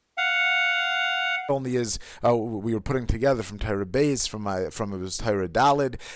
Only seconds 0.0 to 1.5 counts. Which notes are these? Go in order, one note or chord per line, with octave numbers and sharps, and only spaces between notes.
F5 F#5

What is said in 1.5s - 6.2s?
only is uh, we were putting together from Torah Bays, from uh, from it was Torah Dalid.